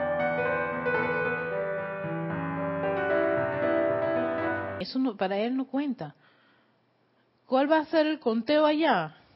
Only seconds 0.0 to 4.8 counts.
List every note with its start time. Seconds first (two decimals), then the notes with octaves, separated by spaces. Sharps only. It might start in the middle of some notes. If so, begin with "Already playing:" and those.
Already playing: E2 D3 D5 G5
0.19 E2 F#5
0.38 B4
0.45 E2 C5
0.72 E2
0.86 B4
0.94 A4
0.99 E2 B4
1.25 B3 B4
1.51 G3
1.78 G3
2.04 E3
2.30 F#2
2.56 G3
2.83 G3 G4
2.97 F#4
3.09 G3 E4
3.23 F#4
3.37 C3
3.52 D4
3.62 B3 E4
3.90 C3
4.02 E4
4.16 B3
4.38 E4
4.42 G2 F#4